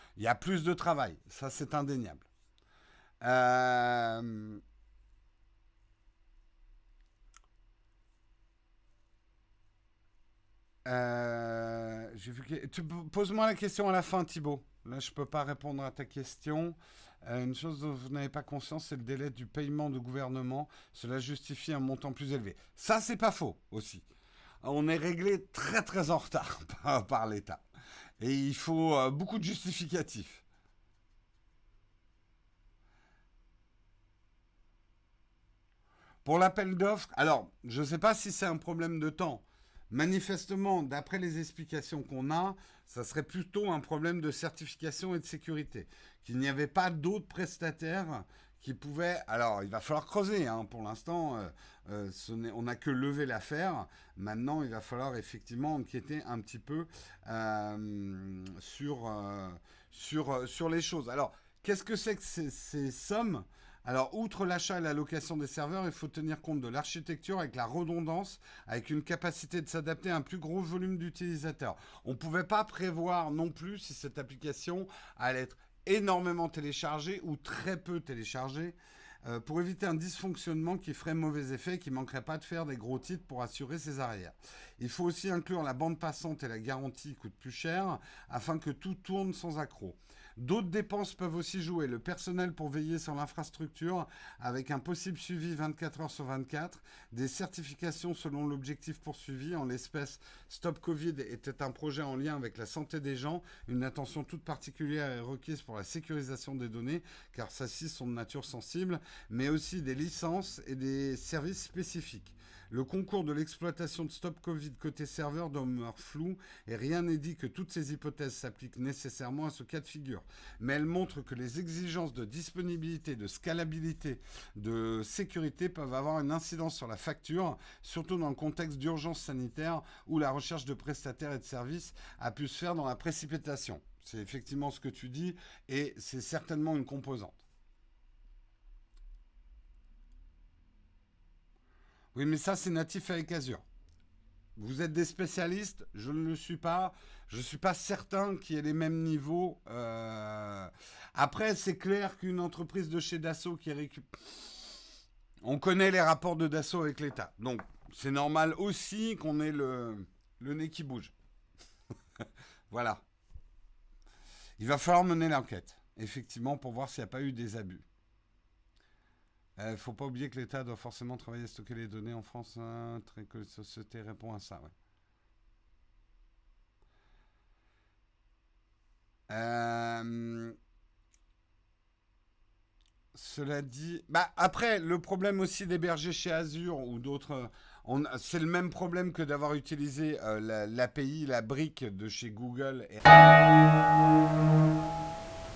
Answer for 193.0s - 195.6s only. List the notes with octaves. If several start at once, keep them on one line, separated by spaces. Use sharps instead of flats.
D#3 D5 E5 F#5 G#5 D#6 A#6